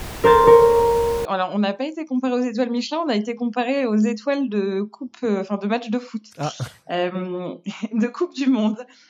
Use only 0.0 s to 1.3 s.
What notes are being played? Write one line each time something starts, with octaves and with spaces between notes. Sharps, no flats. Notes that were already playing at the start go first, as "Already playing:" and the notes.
A#4 C5 G6 A6
A#4 C#5